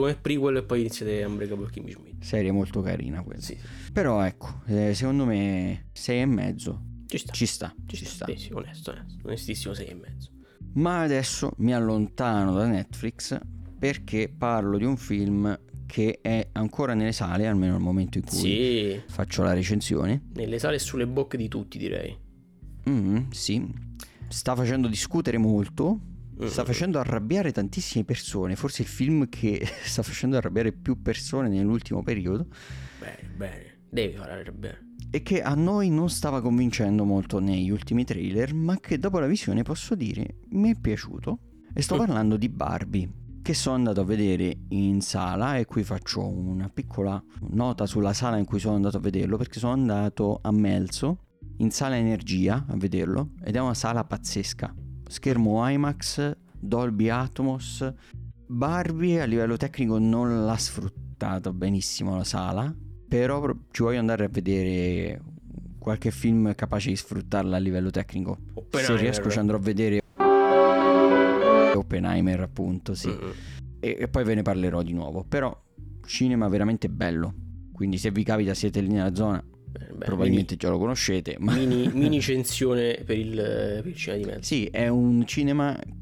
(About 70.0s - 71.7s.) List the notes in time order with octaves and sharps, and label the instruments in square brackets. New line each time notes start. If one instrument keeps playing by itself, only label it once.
[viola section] G3 C#4 E4 [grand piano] G4
[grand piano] C#5
C#5
B4
[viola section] A3 C#4 G4 D5 [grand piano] C#5